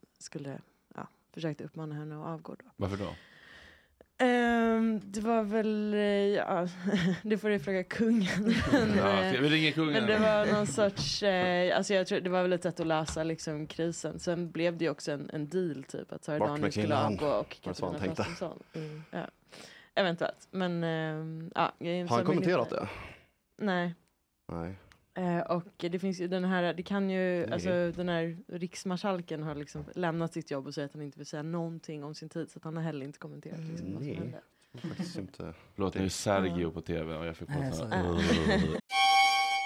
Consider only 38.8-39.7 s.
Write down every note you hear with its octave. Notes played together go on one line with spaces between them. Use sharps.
G5 C#6